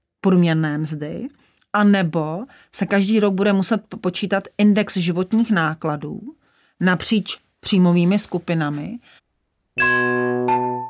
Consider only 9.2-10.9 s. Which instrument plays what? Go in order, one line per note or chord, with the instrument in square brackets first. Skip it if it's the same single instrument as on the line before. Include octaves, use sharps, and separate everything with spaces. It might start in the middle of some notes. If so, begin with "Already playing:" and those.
[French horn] B2 [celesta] C6 G#6 E7
[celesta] A5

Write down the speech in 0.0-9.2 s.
průměrné mzdy, a nebo se každý rok bude muset počítat index životních nákladů napříč příjmovými skupinami